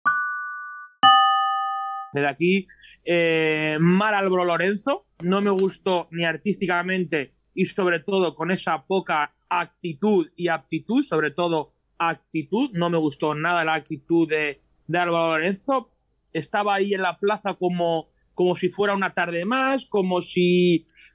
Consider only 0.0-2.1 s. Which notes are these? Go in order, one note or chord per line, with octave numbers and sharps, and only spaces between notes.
D6 F#6
G5 D#6 A6 F#7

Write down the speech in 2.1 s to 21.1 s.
De aquí, eh, mal Álvaro Lorenzo, no me gustó ni artísticamente y sobre todo con esa poca actitud y aptitud, sobre todo actitud, no me gustó nada la actitud de, de Álvaro Lorenzo, estaba ahí en la plaza como, como si fuera una tarde más, como si